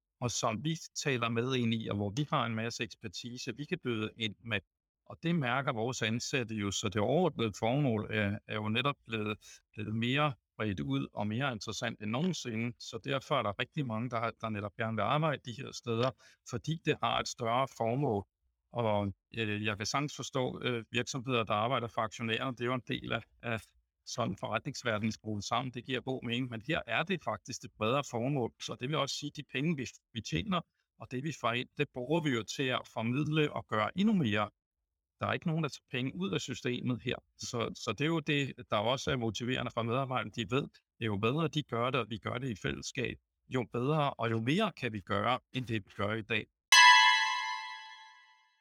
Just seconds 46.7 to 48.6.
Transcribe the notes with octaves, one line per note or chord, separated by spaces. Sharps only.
A5 B5 C6 G#6 B6 C7